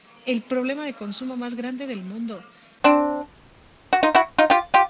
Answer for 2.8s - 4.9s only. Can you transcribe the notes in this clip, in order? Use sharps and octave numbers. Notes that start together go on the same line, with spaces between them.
C4 D4
F#4
D#4 F4
E4 F#4
D#4 F4
F4 G4
F4 G4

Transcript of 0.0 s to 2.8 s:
el problema de consumo más grande del mundo.